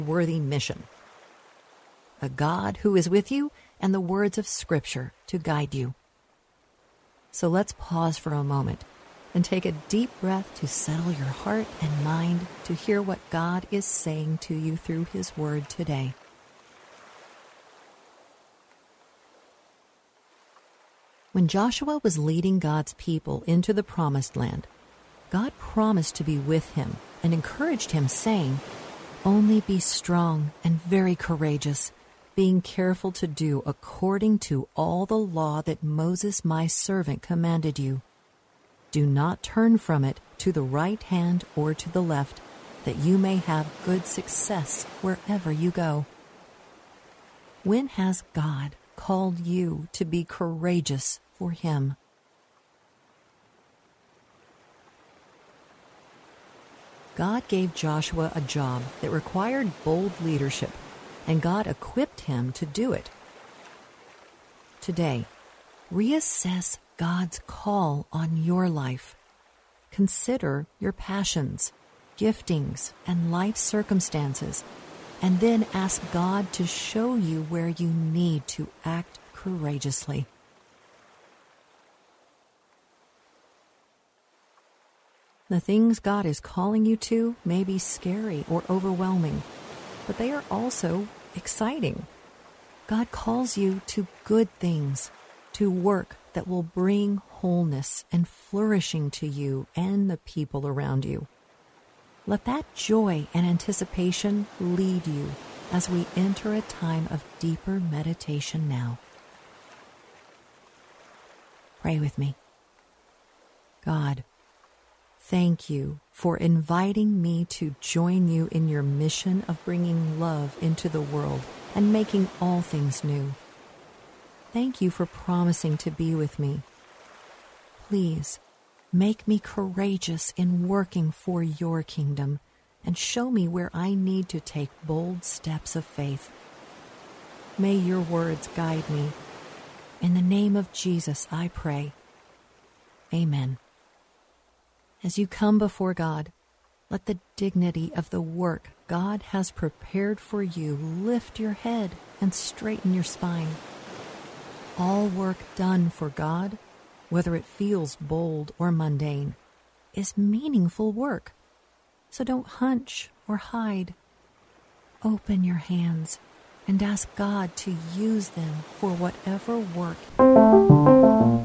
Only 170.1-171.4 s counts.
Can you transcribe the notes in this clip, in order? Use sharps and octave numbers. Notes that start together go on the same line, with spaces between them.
C4
A3
G4
D3
C4
A3
A#2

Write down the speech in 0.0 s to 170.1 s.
worthy mission, a God who is with you, and the words of Scripture to guide you. So let's pause for a moment and take a deep breath to settle your heart and mind to hear what God is saying to you through His Word today. When Joshua was leading God's people into the Promised Land, God promised to be with him and encouraged him, saying, Only be strong and very courageous being careful to do according to all the law that Moses my servant commanded you. Do not turn from it to the right hand or to the left, that you may have good success wherever you go. When has God called you to be courageous for Him? God gave Joshua a job that required bold leadership and God equipped him to do it. Today, reassess God's call on your life. Consider your passions, giftings, and life circumstances, and then ask God to show you where you need to act courageously. The things God is calling you to may be scary or overwhelming, but they are also exciting. God calls you to good things, to work that will bring wholeness and flourishing to you and the people around you. Let that joy and anticipation lead you as we enter a time of deeper meditation now. Pray with me. God, Thank you for inviting me to join you in your mission of bringing love into the world and making all things new. Thank you for promising to be with me. Please make me courageous in working for your kingdom and show me where I need to take bold steps of faith. May your words guide me. In the name of Jesus, I pray. Amen. As you come before God, let the dignity of the work God has prepared for you lift your head and straighten your spine. All work done for God, whether it feels bold or mundane, is meaningful work. So don't hunch or hide. Open your hands and ask God to use them for whatever work